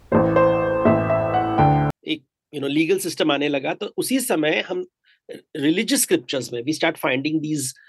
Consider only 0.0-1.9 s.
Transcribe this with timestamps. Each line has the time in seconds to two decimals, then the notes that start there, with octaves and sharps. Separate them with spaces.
0.12 A1 A2 E3 C5
0.36 C5
0.85 A1 A2 E3 E5
1.10 E5
1.34 F#5
1.58 D2 D3 G5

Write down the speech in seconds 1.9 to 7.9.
एक you know legal system आने लगा तो उसी समय हम religious scriptures where we start finding these